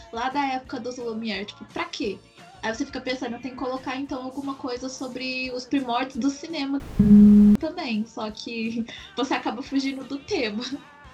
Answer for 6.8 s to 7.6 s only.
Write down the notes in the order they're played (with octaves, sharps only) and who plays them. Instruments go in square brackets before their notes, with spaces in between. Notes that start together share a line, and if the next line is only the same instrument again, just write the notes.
[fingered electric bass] G#3